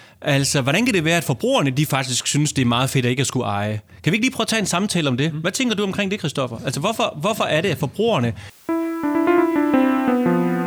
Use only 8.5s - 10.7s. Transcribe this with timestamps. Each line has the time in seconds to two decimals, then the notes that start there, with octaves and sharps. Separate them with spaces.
8.69 E4
9.03 D4
9.15 E4
9.27 F4
9.38 E4
9.56 D4
9.74 C4
10.08 B3
10.26 F3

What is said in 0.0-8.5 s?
Altså, hvordan kan det være, at forbrugerne de faktisk synes, det er meget fedt at ikke at skulle eje? Kan vi ikke lige prøve at tage en samtale om det? Hvad tænker du omkring det, Christoffer? Altså, hvorfor, hvorfor er det, at forbrugerne